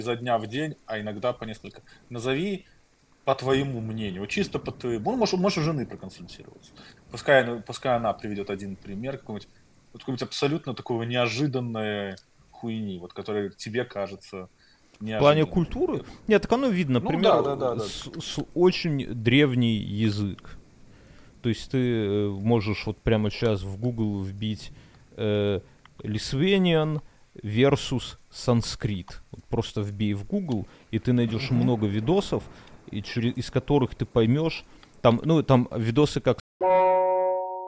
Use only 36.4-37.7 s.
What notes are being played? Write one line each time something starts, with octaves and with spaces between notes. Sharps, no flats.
F#4 C#5 F#5 A#5